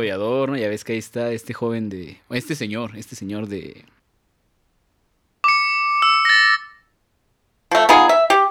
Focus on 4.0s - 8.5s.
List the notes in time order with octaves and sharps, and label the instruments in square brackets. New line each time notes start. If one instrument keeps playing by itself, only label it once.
[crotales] D6 C#7
E6
A6 A#6
[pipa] F3 A3
B3 D#4 F4 G#4
E5
G4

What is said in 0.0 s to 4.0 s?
aviador, ¿no? Ya ves que ahí está este joven de este señor, este señor de